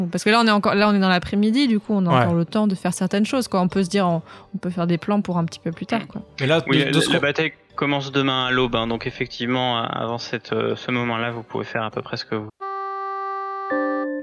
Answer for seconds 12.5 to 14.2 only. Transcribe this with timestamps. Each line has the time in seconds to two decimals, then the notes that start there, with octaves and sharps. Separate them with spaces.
12.61 G4
13.70 D4 C5 A6